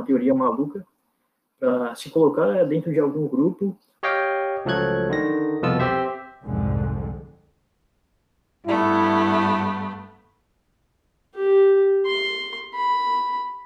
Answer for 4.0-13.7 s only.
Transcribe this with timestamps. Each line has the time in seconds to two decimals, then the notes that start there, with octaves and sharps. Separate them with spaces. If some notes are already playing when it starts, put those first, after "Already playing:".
4.03 G4 C#5 D#5 F5 G5
4.65 C#2 F3 F#3 A3 F#6 G#6
5.10 D3 D#3 A#6
5.62 C2 F2 B2 B3 F4 E6
5.80 C4 G4 C5 E5
6.44 C2 F2 G#2 D3 G#3
8.67 G2 A3 B3 E4
11.35 G4
12.06 C6
12.75 B5